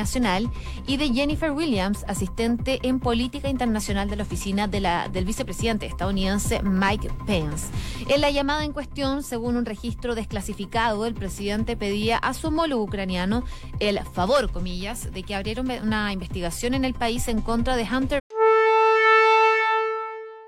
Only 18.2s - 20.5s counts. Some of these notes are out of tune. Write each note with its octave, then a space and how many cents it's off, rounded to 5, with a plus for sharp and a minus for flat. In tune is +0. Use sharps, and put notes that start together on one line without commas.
A4 +10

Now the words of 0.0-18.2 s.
Nacional, y de Jennifer Williams, asistente en política internacional de la oficina del vicepresidente estadounidense Mike Pence. En la llamada en cuestión, según un registro desclasificado, el presidente pedía a su homólogo ucraniano el favor, comillas, de que abriera una investigación en el país en contra de Hunter